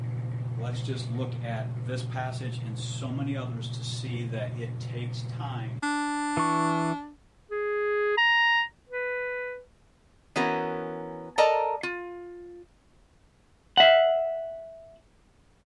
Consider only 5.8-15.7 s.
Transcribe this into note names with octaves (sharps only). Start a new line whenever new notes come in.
D4
E3 C#6
G#4
A#5
B4
E3 B3 C#4 F#4 A#4
A4 A#4 D5 D#5 A5 A#5
F4
E5 F#5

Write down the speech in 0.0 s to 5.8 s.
let's just look at this passage and so many others to see that it takes time.